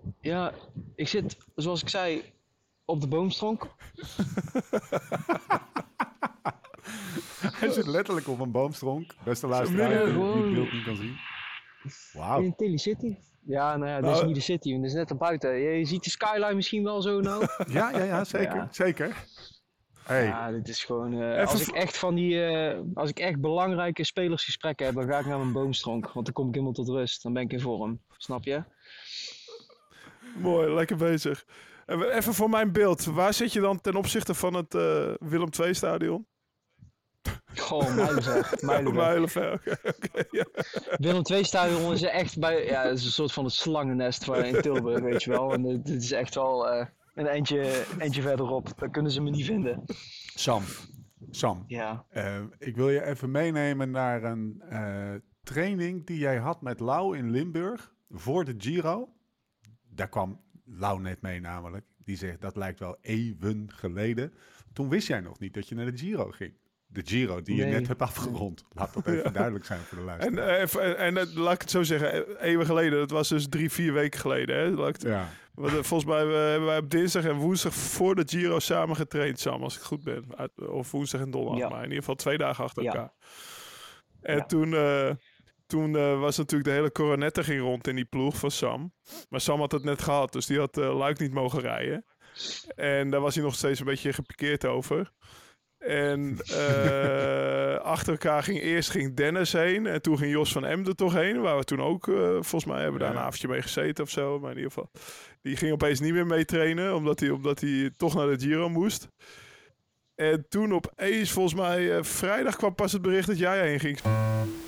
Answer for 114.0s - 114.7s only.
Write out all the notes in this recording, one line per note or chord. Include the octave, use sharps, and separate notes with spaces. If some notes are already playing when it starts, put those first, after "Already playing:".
A2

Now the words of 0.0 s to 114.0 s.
ja, ik zit, zoals ik zei, op de boomstronk. Hij zit letterlijk op een boomstronk. Beste luisteraar, die gewoon- het beeld niet kan zien. In Telecity. Ja, nou ja, dit is Nou, niet de city, want dit is net erbuiten. Je, je ziet de skyline misschien wel zo nou. Ja, ja, ja, zeker. Ja. Zeker. Hey, Ja, dit is gewoon... eh, als ik echt van die... eh, als ik echt belangrijke spelersgesprekken heb, dan ga ik naar mijn boomstronk. Want dan kom ik helemaal tot rust. Dan ben ik in vorm. Snap je? Mooi, lekker bezig. Even voor mijn beeld. Waar zit je dan ten opzichte van het eh, Willem II stadion? Gewoon mijlenver. mijlenver. Mijlenver, oké, ja. Willem II stadion is echt bij... Ja, het is een soort van het slangennest van in Tilburg, weet je wel. En dit is echt wel eh, een eindje, eindje verderop. Dan kunnen ze me niet vinden. Sam. Sam, Ja. eh, ik wil je even meenemen naar een eh, training die jij had met Lau in Limburg voor de Giro. Daar kwam Lau net mee namelijk. Die zegt dat lijkt wel eeuwen geleden. Toen wist jij nog niet dat je naar de Giro ging. De Giro die je net hebt afgerond. Laat dat even duidelijk zijn voor de luisteraar. En, eh, even- en, eh, laat ik het zo zeggen, eh, eeuwen geleden. Dat was dus drie, vier weken geleden. Hè? Laat ik het- ja. want, eh, volgens mij eh, hebben wij op dinsdag en woensdag voor de Giro samen getraind, Sam, als ik goed ben. Uit- Of woensdag en donderdag, Ja. maar in ieder geval twee dagen achter Ja. elkaar. En Ja. toen, eh, toen eh, was natuurlijk de hele coronette ging rond in die ploeg van Sam. Maar Sam had het net gehad, dus die had eh, Luik niet mogen rijden. En daar was hij nog steeds een beetje gepikeerd over. En eh, achter elkaar ging eerst ging Dennis heen. En toen ging Jos van Emden toch heen. Waar we toen ook, volgens mij, hebben daar een avondje mee gezeten of zo. Maar in ieder geval, die ging opeens niet meer mee trainen. Omdat hij, omdat hij toch naar de Giro moest. En toen opeens, volgens mij, eh, vrijdag kwam pas het bericht dat jij heen ging,